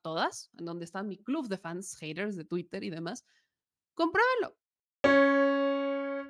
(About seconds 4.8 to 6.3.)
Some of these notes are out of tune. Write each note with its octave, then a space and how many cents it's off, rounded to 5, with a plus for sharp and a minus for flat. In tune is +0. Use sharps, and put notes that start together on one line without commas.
C#4 +0 C#5 -15